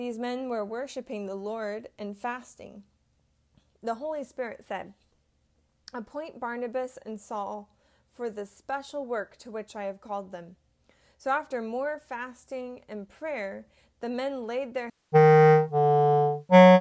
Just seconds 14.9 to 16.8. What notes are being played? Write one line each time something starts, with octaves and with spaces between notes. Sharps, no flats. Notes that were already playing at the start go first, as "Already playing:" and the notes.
D#3
D3
F#3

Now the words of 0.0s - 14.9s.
these men were worshiping the Lord and fasting, the Holy Spirit said, Appoint Barnabas and Saul for the special work to which I have called them. So, after more fasting and prayer, the men laid their